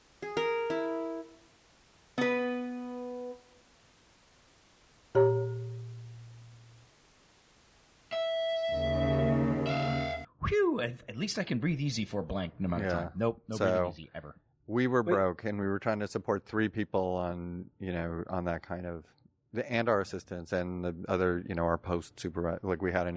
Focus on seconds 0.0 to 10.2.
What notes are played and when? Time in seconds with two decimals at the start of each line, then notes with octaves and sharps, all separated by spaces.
0.22 G#4
0.37 A#4
0.70 E4
2.18 B3 B4
5.15 A#2 G4 C#5 A#5
8.13 E5
8.73 D#2 C#3
9.67 E5 F5